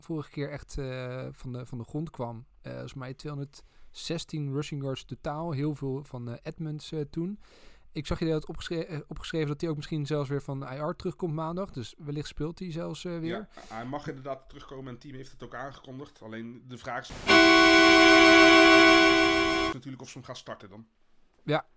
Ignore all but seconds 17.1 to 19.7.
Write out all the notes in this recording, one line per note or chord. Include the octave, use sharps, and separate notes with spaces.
E4 F#4 G4 F#5 C6 C#6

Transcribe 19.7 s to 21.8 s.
natuurlijk of ze hem gaan starten dan. Ja,